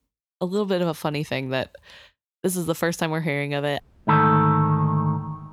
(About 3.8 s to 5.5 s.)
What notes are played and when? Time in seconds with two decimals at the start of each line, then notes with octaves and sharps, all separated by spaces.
4.07 D2 G#2 D#3 A3 A4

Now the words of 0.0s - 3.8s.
a little bit of a funny thing that this is the first time we're hearing of it.